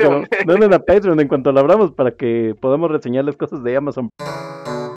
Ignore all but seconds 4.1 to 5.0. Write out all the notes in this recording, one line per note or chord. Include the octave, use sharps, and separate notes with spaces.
D3
C#3 E3
B2 D3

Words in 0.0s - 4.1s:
como- donen a Patreon en cuanto lo abramos para que podamos reseñarles cosas de Amazon